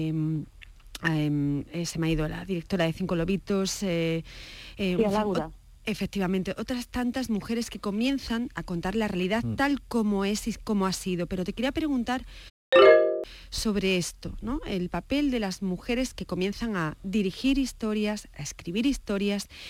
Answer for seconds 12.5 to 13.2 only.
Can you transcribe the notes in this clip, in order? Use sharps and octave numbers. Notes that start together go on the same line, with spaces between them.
F4 G4 A#4 C5 D#5